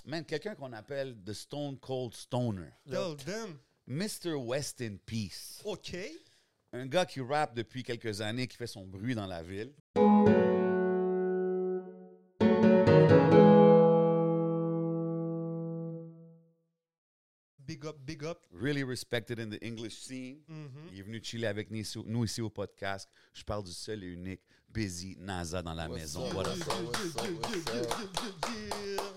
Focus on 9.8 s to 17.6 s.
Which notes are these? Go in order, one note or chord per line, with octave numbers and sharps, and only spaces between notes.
G#3 B3
F#3 A3
F#3 A3
F#3 A3
D#3 F#3
C#3 E3
E3 G#3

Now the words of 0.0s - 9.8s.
Man, quelqu'un qu'on appelle The Stone Cold Stoner. Tell them. Mr. West in Peace. OK. Un gars qui rappe depuis quelques années, qui fait son bruit dans la ville.